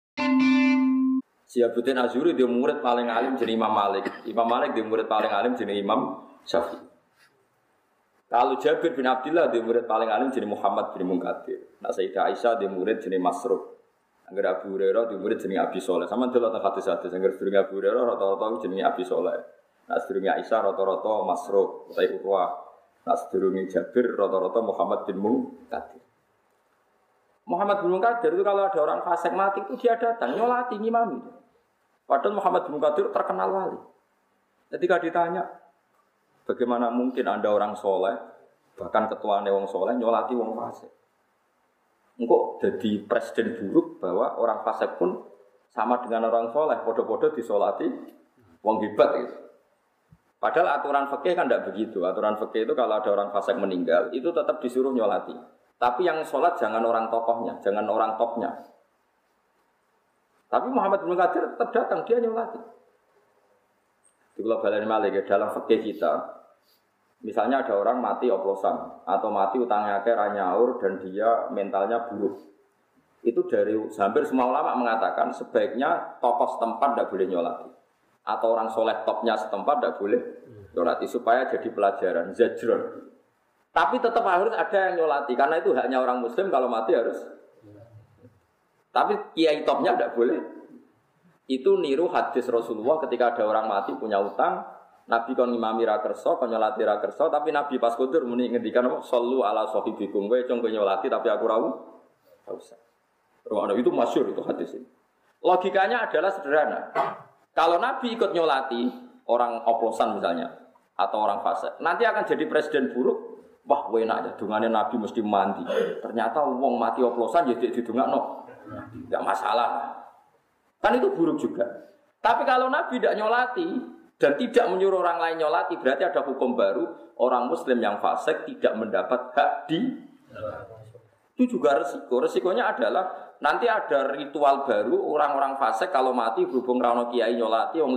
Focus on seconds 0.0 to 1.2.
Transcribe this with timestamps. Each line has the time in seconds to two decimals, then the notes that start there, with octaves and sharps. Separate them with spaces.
0.19 C4 D4
0.41 D4